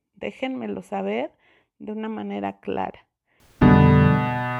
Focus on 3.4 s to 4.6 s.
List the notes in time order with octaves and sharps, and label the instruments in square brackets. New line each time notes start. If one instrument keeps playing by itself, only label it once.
[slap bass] F2 D3 G3 [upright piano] B2 B3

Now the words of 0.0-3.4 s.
déjenmelo saber de una manera clara.